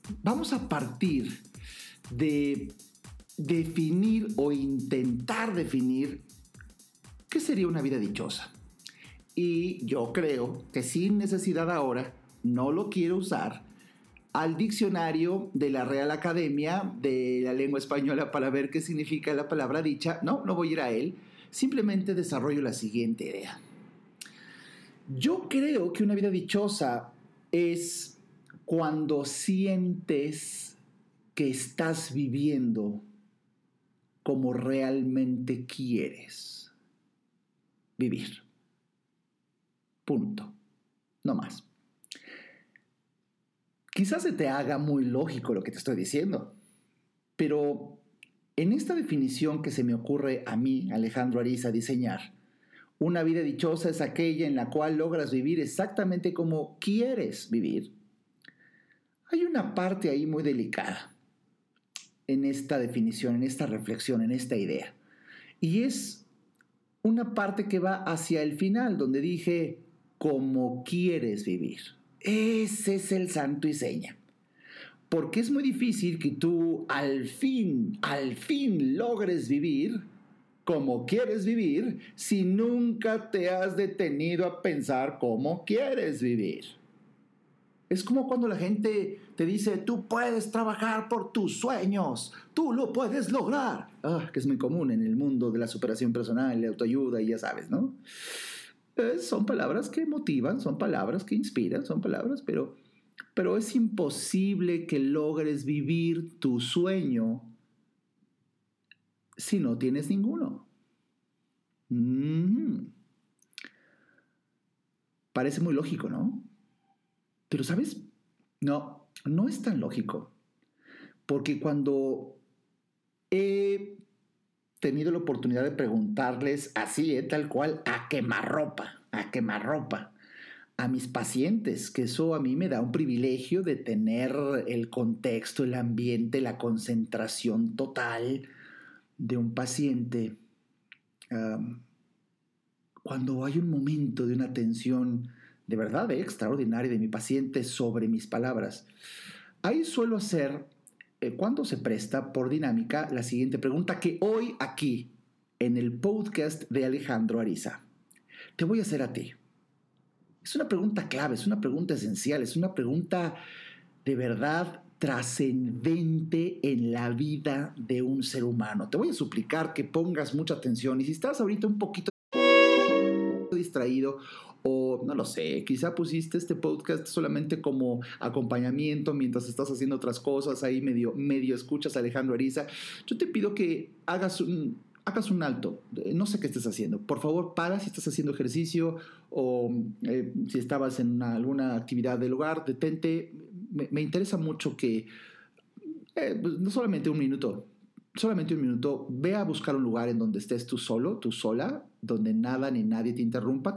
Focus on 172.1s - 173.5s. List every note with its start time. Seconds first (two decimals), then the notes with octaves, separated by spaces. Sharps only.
172.34 B3 E4 G4 B4 C#5
172.88 G3 C#4 E4 A#4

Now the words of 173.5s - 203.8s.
distraído o no lo sé, quizá pusiste este podcast solamente como acompañamiento mientras estás haciendo otras cosas, ahí medio, medio escuchas a Alejandro Ariza, yo te pido que hagas un, hagas un alto, no sé qué estés haciendo, por favor para si estás haciendo ejercicio o eh, si estabas en alguna actividad del hogar, detente, me, interesa mucho que, eh, pues, no solamente un minuto, solamente un minuto, ve a buscar un lugar en donde estés tú solo, tú sola, donde nada ni nadie te interrumpa,